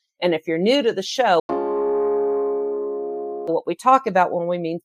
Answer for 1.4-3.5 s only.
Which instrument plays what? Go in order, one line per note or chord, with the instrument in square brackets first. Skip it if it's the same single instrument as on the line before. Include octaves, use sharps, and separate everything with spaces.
[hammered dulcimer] F3 G#3 C#4 F4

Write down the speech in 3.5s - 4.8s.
what we talk about when we mean